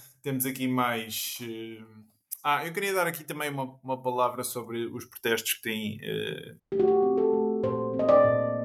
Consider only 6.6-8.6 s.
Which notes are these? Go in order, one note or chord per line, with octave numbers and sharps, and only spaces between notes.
A3 G4
F#4
G4
C4
A4
A3
A#2 C5
C4
D#5
D5
A#2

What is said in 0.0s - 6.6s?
temos aqui mais? Ah, eu queria dar aqui também uma, uma palavra sobre os protestos que têm, uh,